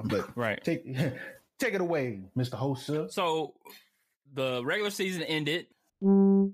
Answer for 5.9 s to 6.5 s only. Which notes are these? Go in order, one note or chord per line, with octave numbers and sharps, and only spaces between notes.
G3